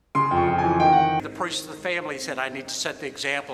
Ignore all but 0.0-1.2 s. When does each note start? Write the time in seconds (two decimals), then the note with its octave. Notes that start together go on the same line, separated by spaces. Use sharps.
0.15 C#3 C6
0.31 F2
0.37 C#6
0.47 F2
0.58 E3 G#5
0.80 D#3 G5
0.92 F#5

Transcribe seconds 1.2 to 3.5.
the priest of the family, he said, I need to set the example